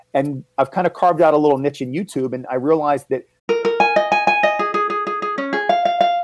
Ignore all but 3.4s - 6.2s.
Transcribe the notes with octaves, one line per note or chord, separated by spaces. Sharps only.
A#4
A#4
G#5
D#5
G#5
G#5
D#5
G#4
G#4
G#4
G#4
G#4
C#4
G#4
F5
F5
F5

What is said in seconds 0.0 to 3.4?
And I've kind of carved out a little niche in YouTube, and I realized that